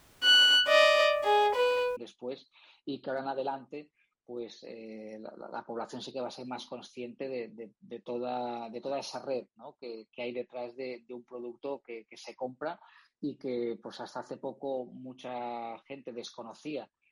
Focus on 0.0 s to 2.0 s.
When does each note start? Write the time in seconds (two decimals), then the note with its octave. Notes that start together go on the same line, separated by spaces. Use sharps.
0.24 F#6
0.68 D5 D#5
1.24 G#4
1.55 B4